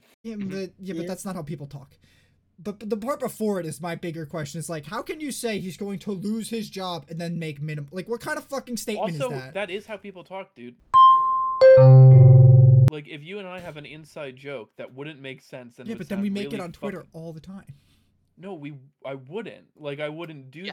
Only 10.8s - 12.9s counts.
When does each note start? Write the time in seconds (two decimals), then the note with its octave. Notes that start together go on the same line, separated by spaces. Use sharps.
10.94 C6
11.61 C5
11.77 C3
12.11 A2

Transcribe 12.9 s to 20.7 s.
Like, if you and I have an inside joke that wouldn't make sense, and yeah, but then we sound make it on Twitter fucking- all the time. No, we. I wouldn't. Like, I wouldn't do Yeah.